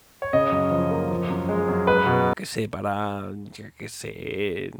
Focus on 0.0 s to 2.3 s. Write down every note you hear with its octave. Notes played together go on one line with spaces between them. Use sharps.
C#5
C#3 D#5
F#2
F3
A#3
F3
F#2
G#3
F#2
G#3 B4
B2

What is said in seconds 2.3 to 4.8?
qué sé, para, yo qué sé,